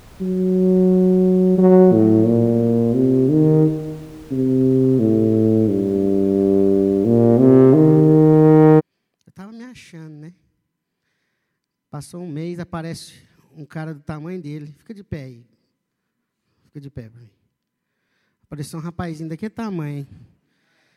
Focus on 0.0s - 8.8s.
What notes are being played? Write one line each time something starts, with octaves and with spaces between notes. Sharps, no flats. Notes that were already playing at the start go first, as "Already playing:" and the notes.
F#3
F#3
A2
A#2
C3
D#3
C3
A2
G2
A#2
C3
D#3